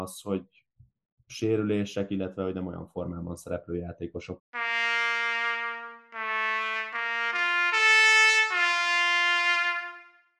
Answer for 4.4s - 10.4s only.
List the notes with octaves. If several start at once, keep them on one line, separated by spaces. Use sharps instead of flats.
A#3
A3
A#3
F4
A4
F4